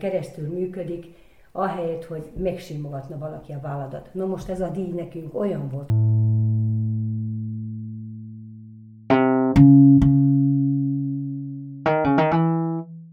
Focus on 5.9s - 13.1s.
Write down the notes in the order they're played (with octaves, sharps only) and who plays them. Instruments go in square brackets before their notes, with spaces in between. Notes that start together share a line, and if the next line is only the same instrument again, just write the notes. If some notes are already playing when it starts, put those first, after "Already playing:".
Already playing: [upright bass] A2
C3
C#3
C#3
D#3
C#3
D#3
E3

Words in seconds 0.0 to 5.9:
keresztül működik, ahelyett, hogy megsimogatna valaki a válladat. No most ez a díj nekünk olyan volt,